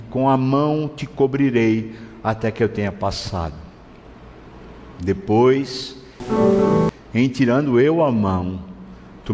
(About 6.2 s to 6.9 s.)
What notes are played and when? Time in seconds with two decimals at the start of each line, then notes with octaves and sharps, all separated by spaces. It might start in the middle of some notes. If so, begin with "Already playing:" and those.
Already playing: B2
6.29 A3
6.36 A2 G3
6.59 A3
6.67 E3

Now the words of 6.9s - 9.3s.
em tirando eu a mão, tu